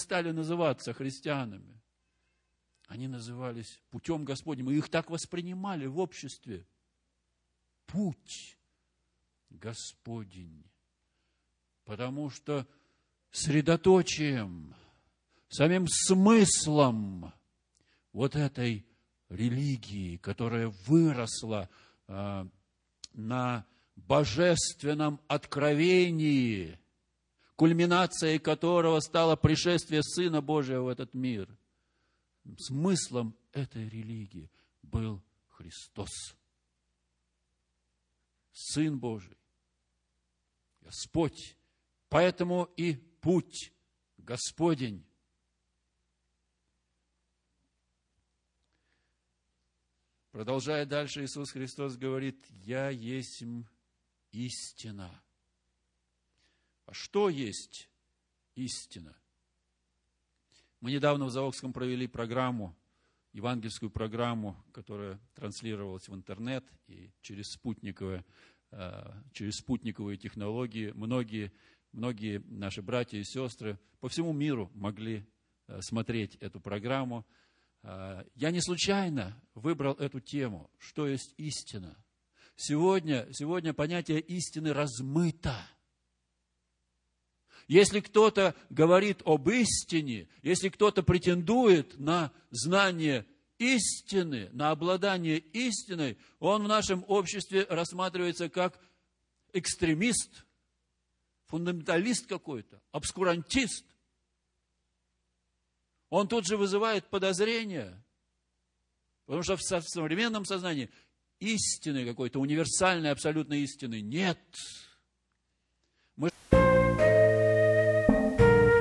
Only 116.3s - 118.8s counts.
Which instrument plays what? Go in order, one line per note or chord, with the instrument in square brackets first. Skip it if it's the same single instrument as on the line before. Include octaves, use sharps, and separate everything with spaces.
[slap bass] A#1 [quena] C5
[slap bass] A2 [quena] D#5
[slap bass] A3 C4
[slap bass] A#1 G2 D3 [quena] A#4